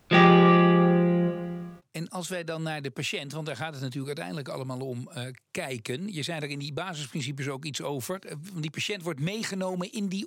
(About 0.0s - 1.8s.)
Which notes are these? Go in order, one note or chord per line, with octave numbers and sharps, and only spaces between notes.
F3 G#3 G4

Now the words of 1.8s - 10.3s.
En als wij dan naar de patiënt, want daar gaat het natuurlijk uiteindelijk allemaal om, uh, kijken. Je zei er in die basisprincipes ook iets over. Uh, die patiënt wordt meegenomen in die